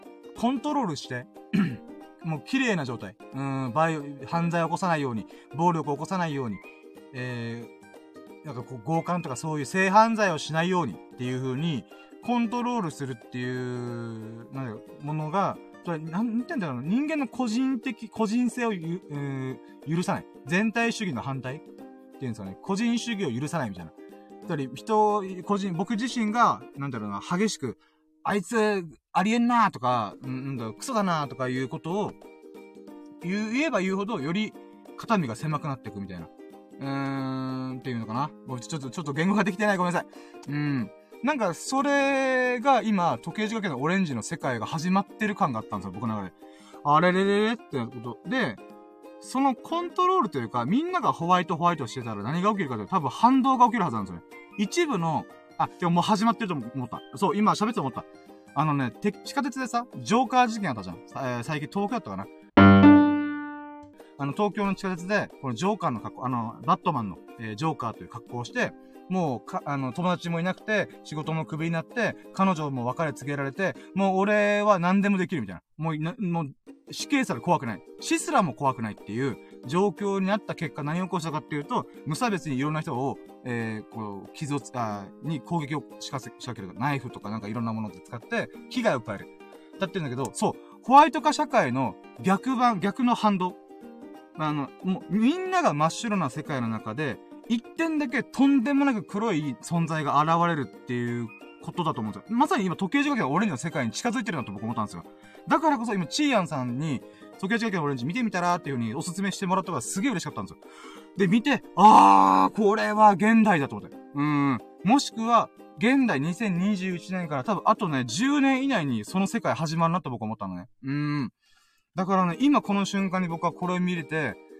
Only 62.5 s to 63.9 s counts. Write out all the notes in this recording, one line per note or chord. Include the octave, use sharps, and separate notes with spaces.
G2
D4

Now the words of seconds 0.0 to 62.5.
う、コントロールして、もう綺麗な状態。うん、バイ、犯罪を起こさないように、暴力を起こさないように、えー、なんかこう、強姦とかそういう性犯罪をしないようにっていう風に、コントロールするっていう、なんものが、なん、なんて言うんだろう人間の個人的、個人性をゆ、えー、許さない。全体主義の反対っていうんですかね。個人主義を許さないみたいな。つまり、人、個人、僕自身が、なんだろうな、激しく、あいつ、ありえんなとか、うんだ、クソだなとかいうことを、言えば言うほど、より、肩身が狭くなっていくみたいな。うーん、っていうのかな。ちょっと、ちょっと言語ができてない。ごめんなさい。うん。なんか、それが今、時計仕掛けのオレンジの世界が始まってる感があったんですよ、僕の中で。あれれれれってことで、そのコントロールというか、みんながホワイトホワイトしてたら何が起きるかというと、多分反動が起きるはずなんですよね。一部の、あ、でももう始まってると思った。そう、今喋って思った。あのね、地下鉄でさ、ジョーカー事件あったじゃん。えー、最近東京だったかな。